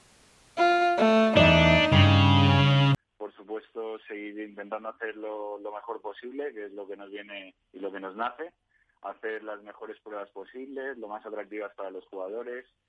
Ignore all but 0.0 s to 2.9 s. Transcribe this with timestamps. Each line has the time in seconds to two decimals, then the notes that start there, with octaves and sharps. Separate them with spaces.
0.57 F4
0.98 A3
1.37 E2 E3 D4 D#4 D5
1.92 G2 C#3
2.47 C#4